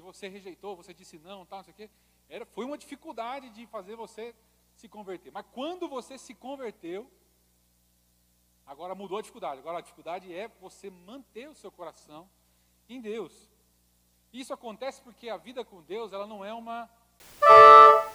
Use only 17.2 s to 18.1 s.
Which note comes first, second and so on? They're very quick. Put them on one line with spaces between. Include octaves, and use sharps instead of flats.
D5 E5 A4